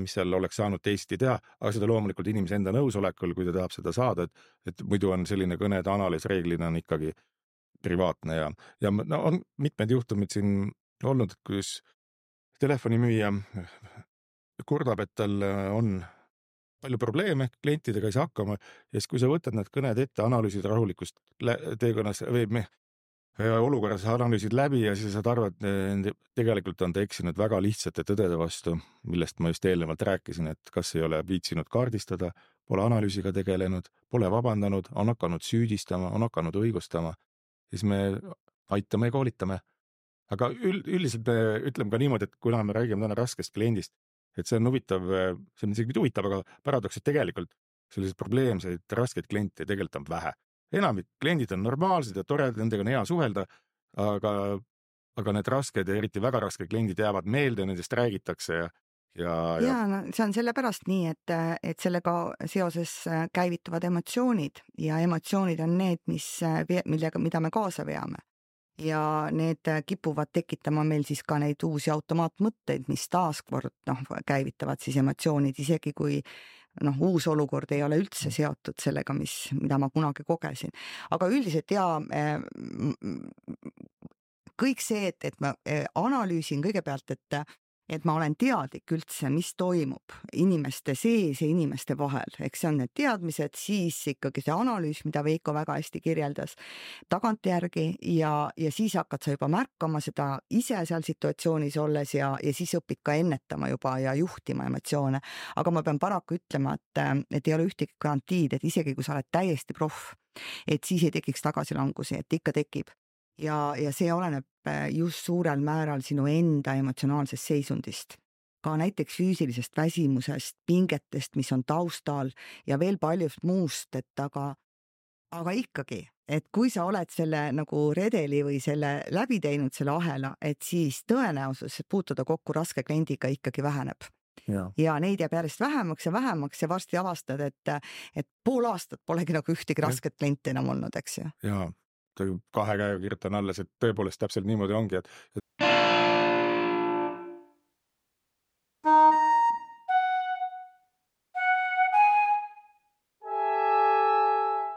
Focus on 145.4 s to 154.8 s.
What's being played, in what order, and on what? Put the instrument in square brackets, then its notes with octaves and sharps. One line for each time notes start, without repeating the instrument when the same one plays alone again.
[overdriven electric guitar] D4 F4
[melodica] D#4
A#5
[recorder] F#5
[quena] F#5
G#5
[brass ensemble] G4 A4 E5 G#5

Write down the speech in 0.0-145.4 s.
mis seal oleks saanud teisiti teha, aga seda loomulikult inimese enda nõusolekul, kui ta tahab seda saada, et, et muidu on selline kõnede analüüs reeglina on ikkagi privaatne ja, ja no on mitmed juhtumid siin olnud, kus telefonimüüja kurdab, et tal on palju probleeme, klientidega ei saa hakkama ja siis, kui sa võtad need kõned ette, analüüsid rahulikust teekonnas või olukorras analüüsid läbi ja siis saad aru, et tegelikult on ta eksinud väga lihtsate tõdede vastu, millest ma just eelnevalt rääkisin, et kas ei ole viitsinud kaardistada, pole analüüsiga tegelenud, pole vabandanud, on hakanud süüdistama, on hakanud õigustama, siis me aitame ja koolitame. aga üld, üldiselt me ütleme ka niimoodi, et kuna me räägime täna raskest kliendist, et see on huvitav, see on isegi mitte huvitav, aga paradoks, et tegelikult selliseid probleemseid raskeid kliente tegelikult on vähe enamik kliendid on normaalsed ja toredad, nendega on hea suhelda, aga, aga need rasked ja eriti väga rasked kliendid jäävad meelde, nendest räägitakse ja ja, ja. ja no see on sellepärast nii, et, et sellega seoses käivituvad emotsioonid ja emotsioonid on need, mis, millega, mida me kaasa veame ja need kipuvad tekitama meil siis ka neid uusi automaatmõtteid, mis taaskord noh, käivitavad siis emotsioonid, isegi kui noh, uus olukord ei ole üldse seotud sellega, mis, mida ma kunagi kogesin. aga üldiselt jaa, eh, kõik see, et, et ma eh, analüüsin kõigepealt, et et ma olen teadlik üldse, mis toimub inimeste sees ja inimeste vahel, eks see on need teadmised, siis ikkagi see analüüs, mida Veiko väga hästi kirjeldas tagantjärgi ja, ja siis hakkad sa juba märkama seda ise seal situatsioonis olles ja, ja siis õpid ka ennetama juba ja juhtima emotsioone. aga ma pean paraku ütlema, et, et ei ole ühtegi garantiid, et isegi kui sa oled täiesti proff, et siis ei tekiks tagasilangusi, et ikka tekib ja, ja see oleneb just suurel määral sinu enda emotsionaalsest seisundist. ka näiteks füüsilisest väsimusest, pingetest, mis on taustal ja veel paljust muust, et aga, aga ikkagi, et kui sa oled selle nagu redeli või selle läbi teinud, selle ahela, et siis tõenäosus puutuda kokku raske kliendiga ikkagi väheneb Ja. ja neid jääb järjest vähemaks ja vähemaks ja varsti avastad, et, et pool aastat polegi nagu ühtegi rasket klienti enam olnud, eks ju. ja kahe käega kirjutan alla, see tõepoolest täpselt niimoodi ongi, et ja